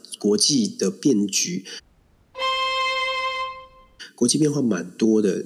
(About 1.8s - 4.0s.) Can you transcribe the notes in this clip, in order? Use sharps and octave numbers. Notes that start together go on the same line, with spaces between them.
C5 C6